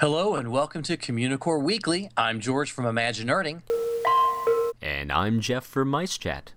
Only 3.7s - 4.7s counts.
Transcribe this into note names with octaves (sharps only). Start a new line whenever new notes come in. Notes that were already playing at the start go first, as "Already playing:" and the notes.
Already playing: A#4
F5 C6
A#4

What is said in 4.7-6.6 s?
And I'm Jeff from Mice Chat.